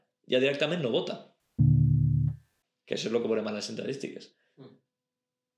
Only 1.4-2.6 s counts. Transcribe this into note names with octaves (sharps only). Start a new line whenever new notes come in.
D#2 A#2 D3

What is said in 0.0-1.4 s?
ja directament no vota